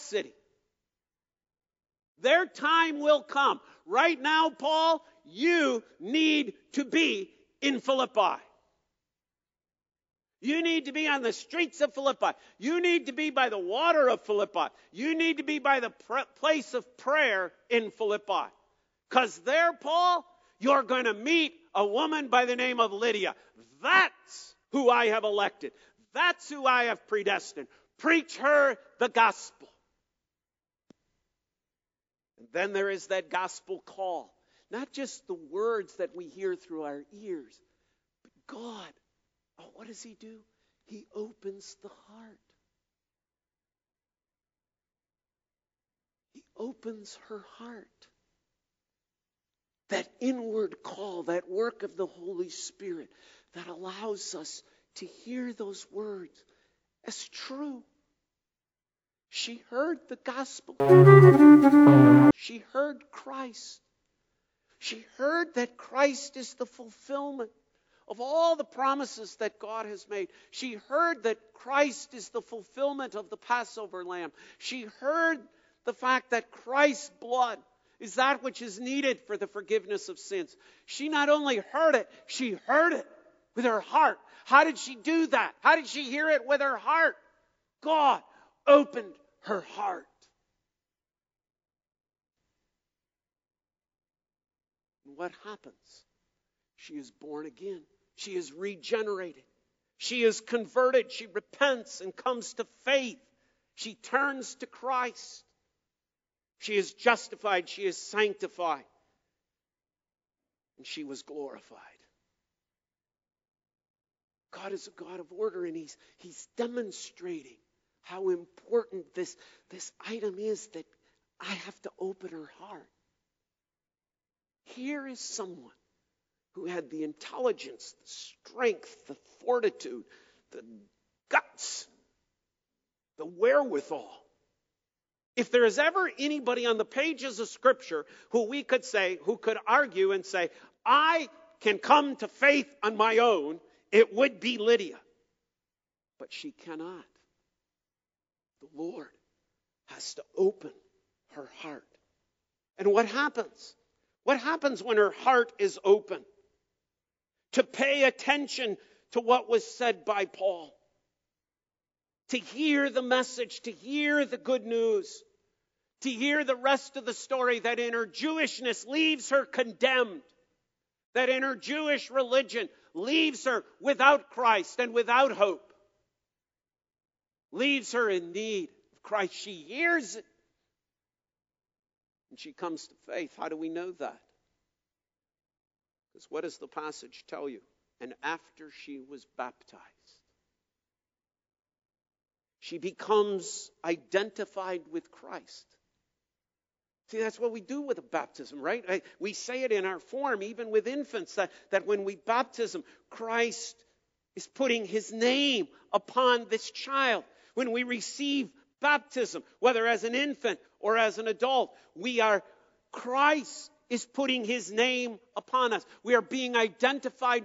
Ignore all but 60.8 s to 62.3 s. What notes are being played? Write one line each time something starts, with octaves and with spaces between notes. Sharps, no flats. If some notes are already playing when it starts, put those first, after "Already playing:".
Already playing: C#3
F#4
G4
F#4
C#4
D4
C#4
D4
C#3
C3
B2
C3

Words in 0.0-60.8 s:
city. Their time will come. Right now, Paul, you need to be in Philippi. You need to be on the streets of Philippi. You need to be by the water of Philippi. You need to be by the place of prayer in Philippi. Because there, Paul, you're going to meet a woman by the name of Lydia. That's who I have elected. That's who I have predestined. Preach her the gospel. And then there is that gospel call. Not just the words that we hear through our ears, but God. Oh, what does He do? He opens the heart. He opens her heart. That inward call, that work of the Holy Spirit that allows us to hear those words as true. She heard the gospel.